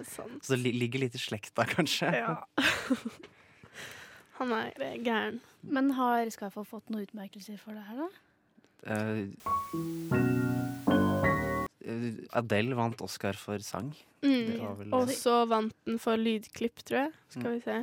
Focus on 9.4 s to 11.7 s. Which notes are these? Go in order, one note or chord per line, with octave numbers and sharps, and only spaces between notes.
C#6
E3
F#1 B2 F6 F#6 A#6 E7
G1 D3 F4 F#6 G7
D#1 D#2 C#6 A#6 B6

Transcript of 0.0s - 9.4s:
sånt. Så det ligger litt i slekta, kanskje. Ja. Han er eh, gæren. Men har Skyfall fått noen utmerkelser for det her, da? Eh,